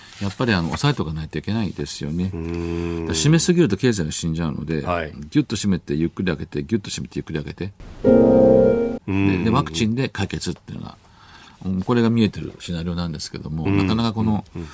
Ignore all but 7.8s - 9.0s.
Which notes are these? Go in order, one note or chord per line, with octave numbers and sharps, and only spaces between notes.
C2 A2 A#3 C4 G#4 A#4 C5